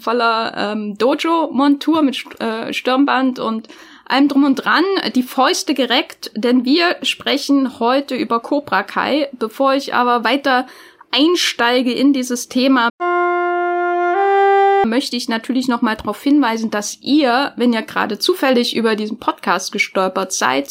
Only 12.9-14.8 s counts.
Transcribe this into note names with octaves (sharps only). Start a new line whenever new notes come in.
F4
G4